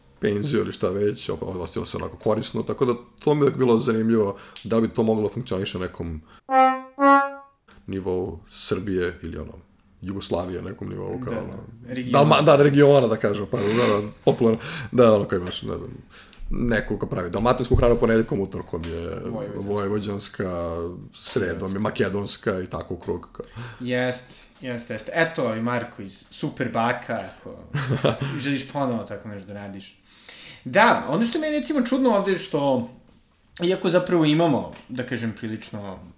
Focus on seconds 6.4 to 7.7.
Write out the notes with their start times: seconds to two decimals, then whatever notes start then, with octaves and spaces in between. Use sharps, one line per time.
6.51 C4
7.00 C#4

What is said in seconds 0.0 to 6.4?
penziju ili šta već, ostilo se onako korisno, tako da to mi je bilo zanimljivo da bi to moglo funkcioniše na nekom